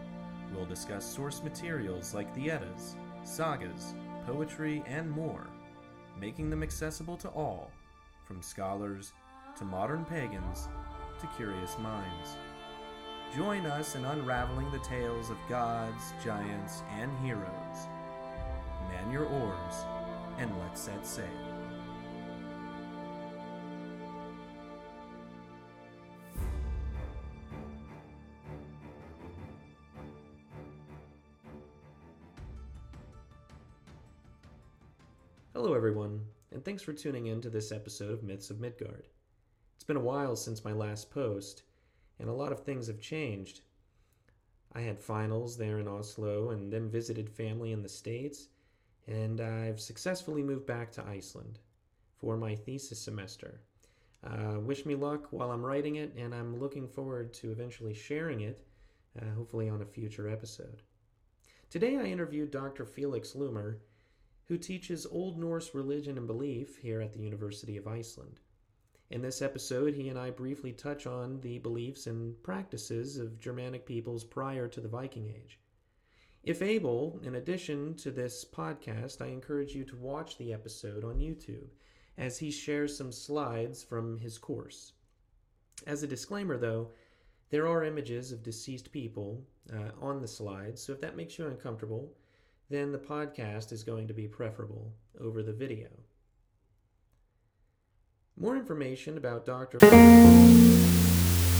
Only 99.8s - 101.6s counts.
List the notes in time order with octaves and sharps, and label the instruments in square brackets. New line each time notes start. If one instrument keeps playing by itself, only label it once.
[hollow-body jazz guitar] G#3
[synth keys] F2 [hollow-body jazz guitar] A#3
[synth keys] F2